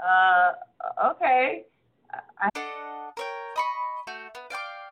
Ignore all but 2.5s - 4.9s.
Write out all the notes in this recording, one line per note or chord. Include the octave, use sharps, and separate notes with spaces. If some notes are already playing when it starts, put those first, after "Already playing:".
D4 A4 D#5 F#5
A#4 C#5 G5
D#5 B5 C#6
A3 F#4 G6
B3
D5 F5 G5 D6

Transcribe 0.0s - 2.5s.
uh, okay. I